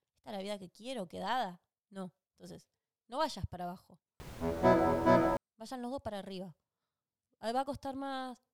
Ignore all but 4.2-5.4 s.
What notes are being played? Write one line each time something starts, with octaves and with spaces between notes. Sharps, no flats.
E2
B2 F#3 B3 E4
E2
B2 F#3 B3 E4